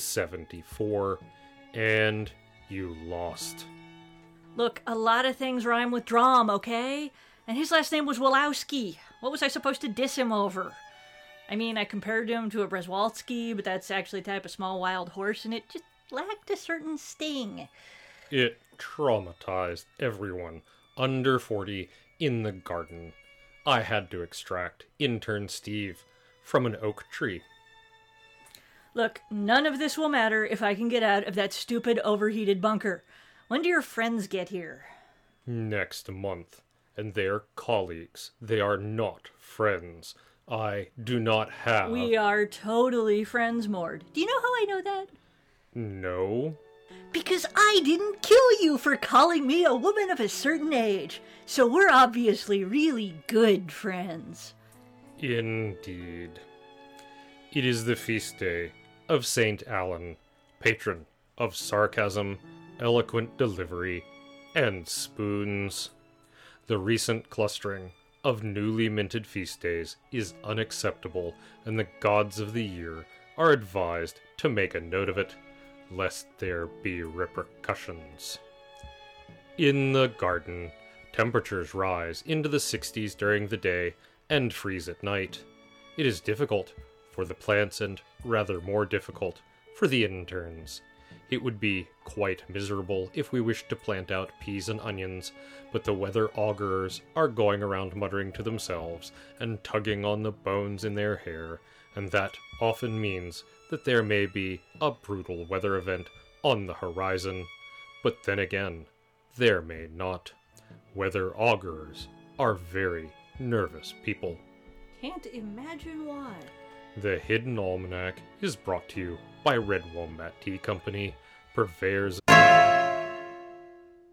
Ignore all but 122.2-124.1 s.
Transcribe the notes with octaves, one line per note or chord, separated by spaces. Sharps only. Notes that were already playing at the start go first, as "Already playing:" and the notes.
F4 C#5 E5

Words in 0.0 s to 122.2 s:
74, and you lost. Look, a lot of things rhyme with Drom, okay? And his last name was Wolowski. What was I supposed to diss him over? I mean, I compared him to a Przewalski, but that's actually a type of small wild horse, and it just lacked a certain sting. It traumatized everyone under 40 in the garden. I had to extract intern Steve from an oak tree. Look, none of this will matter if I can get out of that stupid overheated bunker. When do your friends get here? Next month. And they're colleagues. They are not friends. I do not have. We are totally friends, Mord. Do you know how I know that? No. Because I didn't kill you for calling me a woman of a certain age. So we're obviously really good friends. Indeed. It is the feast day of Saint Alan, patron of sarcasm, eloquent delivery, and spoons. The recent clustering of newly minted feast days is unacceptable, and the gods of the year are advised to make a note of it, lest there be repercussions. In the garden, temperatures rise into the 60s during the day and freeze at night. It is difficult for the plants and rather more difficult for the interns. It would be quite miserable if we wished to plant out peas and onions, but the weather augurers are going around muttering to themselves and tugging on the bones in their hair, and that often means that there may be a brutal weather event on the horizon. But then again, there may not. Weather augurers are very nervous people. Can't imagine why. The Hidden Almanac is brought to you by Red Wombat Tea Company, purveyors